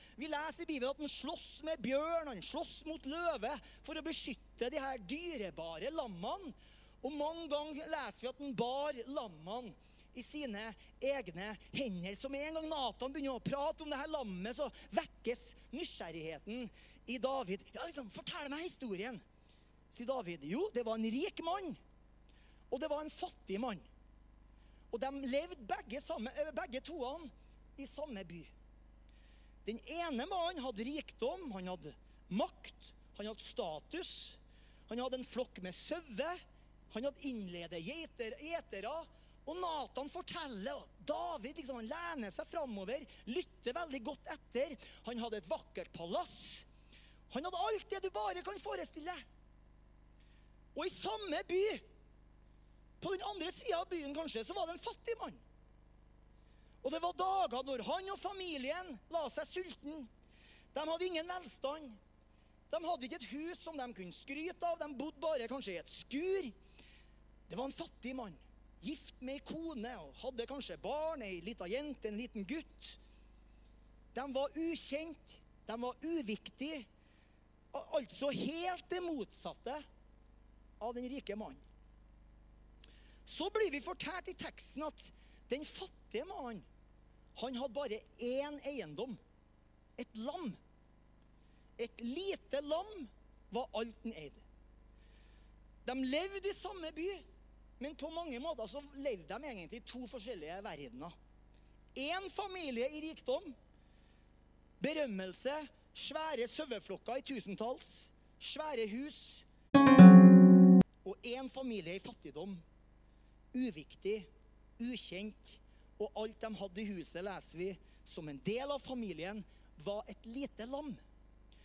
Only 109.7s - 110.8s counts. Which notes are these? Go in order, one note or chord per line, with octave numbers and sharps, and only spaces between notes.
C#4
C4
F#3